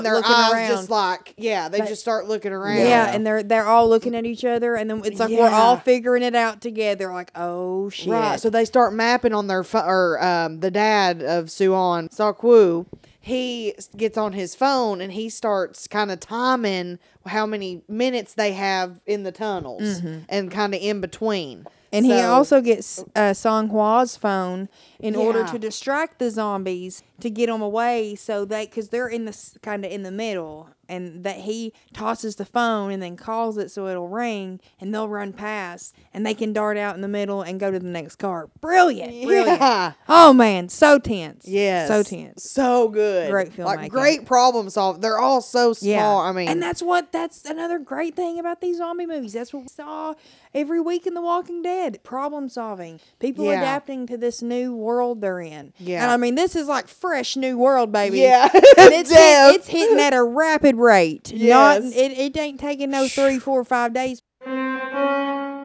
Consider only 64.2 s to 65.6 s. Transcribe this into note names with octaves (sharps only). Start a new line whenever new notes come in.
C4
C#4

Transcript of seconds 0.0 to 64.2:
their looking eyes around. just like yeah they They- just start looking around Yeah. and they're they're all looking at each other, and then it's like we're all figuring it out together. Like, oh shit. right so they start mapping on their phone or um, the dad of Suan Sakwu he gets on his phone and he starts kind of timing how many minutes they have in the tunnels and kind of in between. And he also gets uh, Song Hua's phone in order to distract the zombies to get them away, so they because they're in the kind of in the middle, and that he tosses the phone and then calls it so it'll ring, and they'll run past, and they can dart out in the middle and go to the next car. Brilliant, brilliant. Yeah. Oh man, so tense. Yes. so tense. So good. Great film Like great problem solving They're all so small. Yeah, I mean, and that's what that's another great thing about these zombie movies. That's what we saw every week in The Walking Dead: problem solving, people Yeah. adapting to this new world they're in. Yeah. and I mean, this is like fresh new world, baby. Yeah. and it's hit, it's hitting at a rapid rate. Not it, it ain't taking no three, four, five days